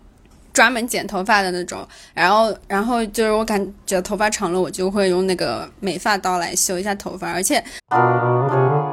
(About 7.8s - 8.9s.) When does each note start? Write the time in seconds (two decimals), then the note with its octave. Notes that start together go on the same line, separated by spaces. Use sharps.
7.91 B2 B3 D4 F4 A#4
8.20 B2
8.43 C#3
8.49 C3 D4 F4 G#4 C#5
8.69 D3